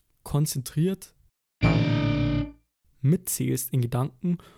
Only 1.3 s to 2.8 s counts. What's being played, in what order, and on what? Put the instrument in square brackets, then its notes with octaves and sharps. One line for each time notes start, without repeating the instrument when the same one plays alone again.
[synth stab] A1 D7 [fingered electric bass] A#2 D3 [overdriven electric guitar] D4 D#5